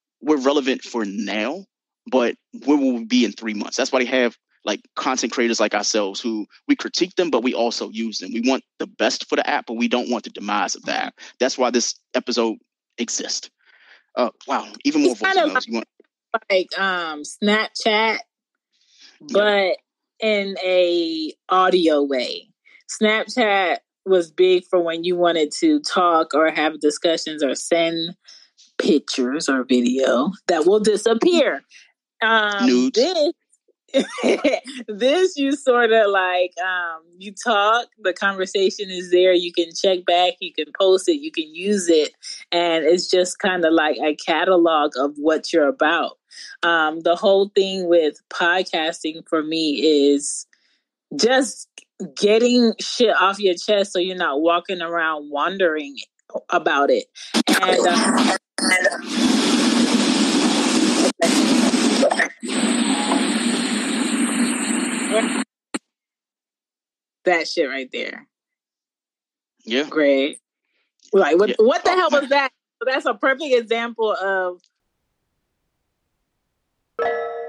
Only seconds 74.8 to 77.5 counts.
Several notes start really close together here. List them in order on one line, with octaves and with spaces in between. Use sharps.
A#4 D#5 F5